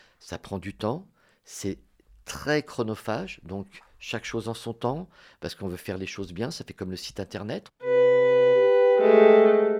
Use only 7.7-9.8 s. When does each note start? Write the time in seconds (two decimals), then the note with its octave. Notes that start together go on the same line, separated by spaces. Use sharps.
7.83 C3 B4
8.55 G4
8.97 G#3 A3